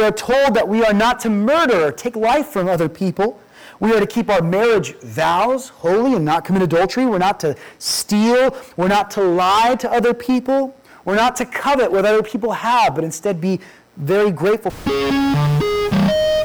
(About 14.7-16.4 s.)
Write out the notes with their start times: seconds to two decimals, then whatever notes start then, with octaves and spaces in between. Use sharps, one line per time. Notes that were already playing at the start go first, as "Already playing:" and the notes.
14.87 C#4 G#4
15.11 C#4
15.34 D3
15.61 G#4
15.92 E3 G3
16.08 D#5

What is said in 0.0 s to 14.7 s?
are told that we are not to murder or take life from other people. We are to keep our marriage vows holy and not commit adultery. We're not to steal. We're not to lie to other people. We're not to covet what other people have, but instead be very grateful